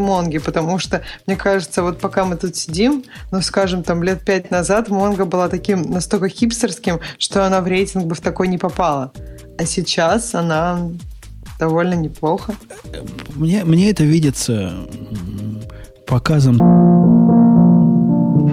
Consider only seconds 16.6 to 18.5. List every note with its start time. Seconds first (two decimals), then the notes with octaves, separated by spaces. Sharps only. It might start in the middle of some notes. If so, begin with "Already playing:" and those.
Already playing: F3 A#3
16.76 F4
17.03 A#3
17.29 A#3
17.56 F3
17.82 F3
18.09 D4
18.35 D3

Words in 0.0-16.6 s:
Монги, потому что, мне кажется, вот пока мы тут сидим, ну, скажем, там лет пять назад Монго была таким настолько хипстерским, что она в рейтинг бы в такой не попала. А сейчас она довольно неплохо. Мне, мне это видится показом